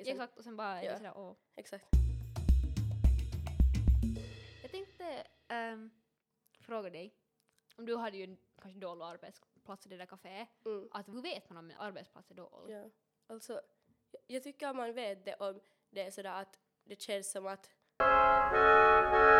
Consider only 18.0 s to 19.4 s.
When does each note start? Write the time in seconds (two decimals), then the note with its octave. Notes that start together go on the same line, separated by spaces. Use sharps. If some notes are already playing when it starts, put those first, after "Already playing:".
Already playing: C#4 G#4 C5 E5
18.51 C#4 F#4 A4 D#5 G#5
19.11 C#4 F#4 A4 D#5 G#5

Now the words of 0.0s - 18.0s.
Sen. Exakt, och sen bara är Ja. det sådär åh. Exakt. Jag tänkte ehm, fråga dig, om du hade ju kanske dålig arbetsplats i det där kaféet, Mm. att hur vet man om en arbetsplats är dålig? Ja. Alltså, jag, jag tycker man vet det om det är sådär att det känns som att